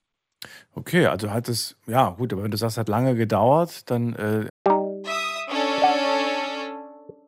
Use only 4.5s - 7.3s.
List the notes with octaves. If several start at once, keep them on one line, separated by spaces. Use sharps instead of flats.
G3 D#4
E5 D#6
C#4 D4 A4
D5 F#5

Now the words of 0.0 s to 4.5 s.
Okay, also hat es, ja gut, aber wenn du sagst, hat lange gedauert, dann äh,